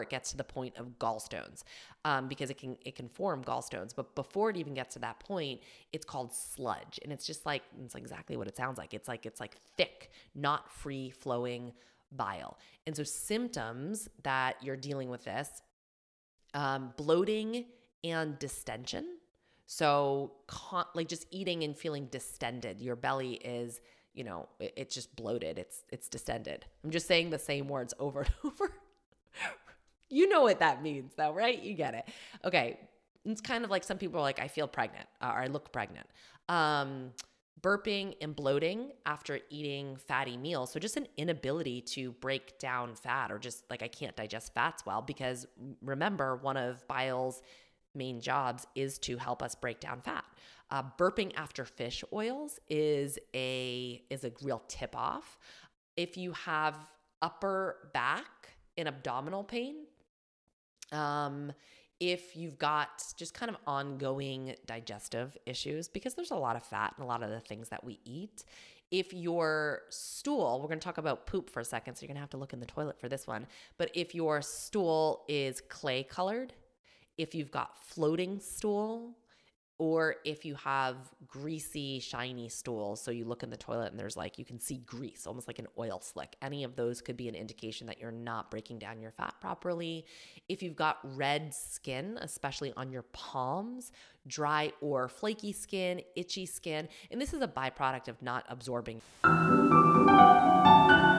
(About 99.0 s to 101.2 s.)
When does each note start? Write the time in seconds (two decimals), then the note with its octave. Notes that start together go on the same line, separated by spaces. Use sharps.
99.24 E3 E6
99.48 G3 B3 D4
99.71 E3 D6
99.95 G3 B3 D4 D6
100.08 G5
100.18 F#3 F#5
100.42 C#4 E4
100.65 F#3 A5
100.88 C#4 E4 F#6